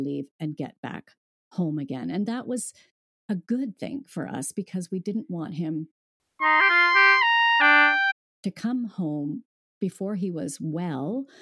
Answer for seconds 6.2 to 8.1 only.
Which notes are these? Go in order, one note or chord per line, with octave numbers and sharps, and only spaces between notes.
D#4 C6
G4
F4
G4
A#5
D4 G5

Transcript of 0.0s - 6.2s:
leave and get back home again. And that was a good thing for us because we didn't want him